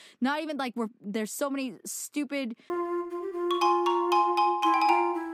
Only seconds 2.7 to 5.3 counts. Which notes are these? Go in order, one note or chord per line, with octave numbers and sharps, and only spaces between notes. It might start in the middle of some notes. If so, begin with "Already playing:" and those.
Already playing: F4
F4
G4
F4
C#6
F4 G#5 C6
A#5 C#6
G#5 C6
G#5 C6
E4 G#5 C6
G5
G#5
F4 G5 A#5
E4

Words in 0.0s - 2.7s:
Not even like we're, there's so many stupid